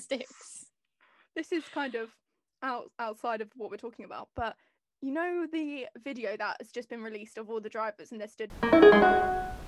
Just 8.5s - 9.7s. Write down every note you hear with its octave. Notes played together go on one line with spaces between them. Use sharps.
A#3
E4
G#4
G#3
F#4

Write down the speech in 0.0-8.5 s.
sticks. this is kind of out outside of what we're talking about, but you know the video that has just been released of all the drivers and they're stood